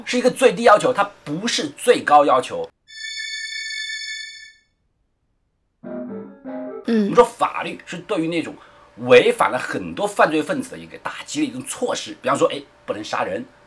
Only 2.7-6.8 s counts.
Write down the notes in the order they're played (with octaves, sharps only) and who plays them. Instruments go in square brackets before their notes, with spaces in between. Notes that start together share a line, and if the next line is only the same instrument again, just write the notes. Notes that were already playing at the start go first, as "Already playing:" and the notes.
[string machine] A6 C#7
[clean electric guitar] F#2 A3 B3 F4 G4 D#5
A2 G3 A3 C#4 A4
C#4
C4 B4 C5 D5 D#5 G#5
G4 A4